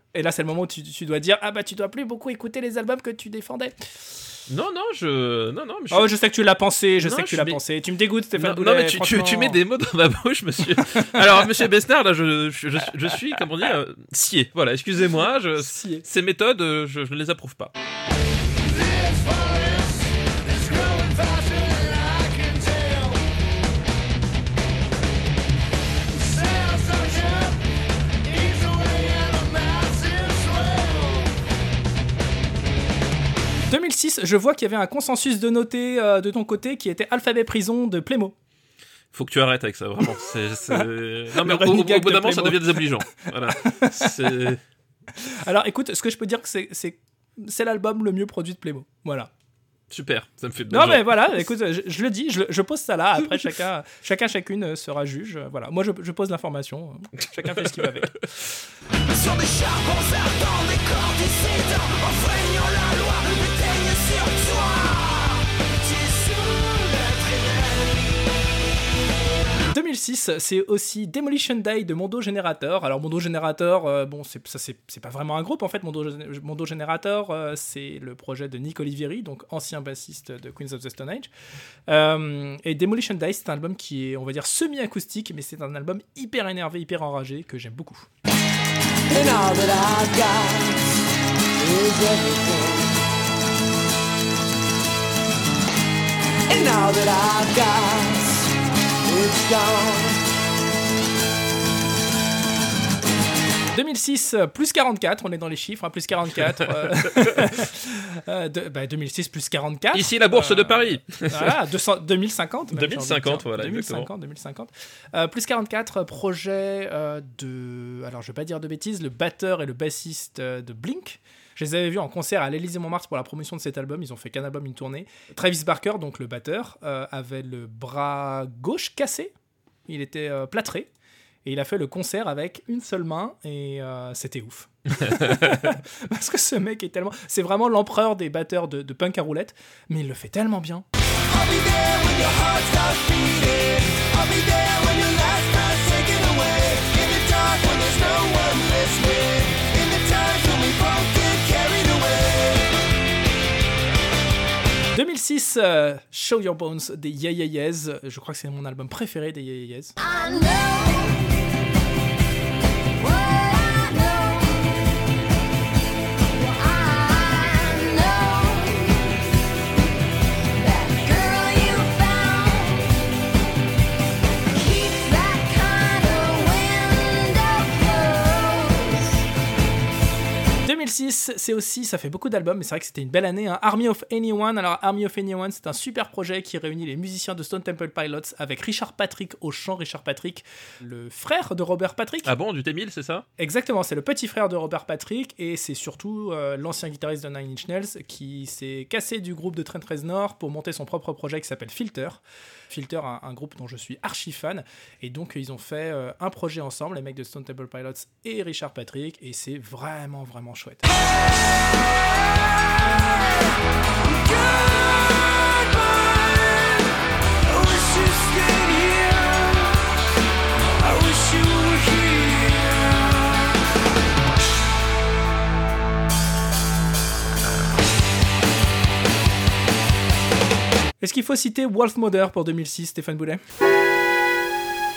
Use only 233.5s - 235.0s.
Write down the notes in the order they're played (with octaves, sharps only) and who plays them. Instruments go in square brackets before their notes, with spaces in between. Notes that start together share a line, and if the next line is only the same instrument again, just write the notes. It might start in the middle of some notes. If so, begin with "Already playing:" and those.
[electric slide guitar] F4 C#5 [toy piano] G4 E5 [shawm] B4 [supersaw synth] G#5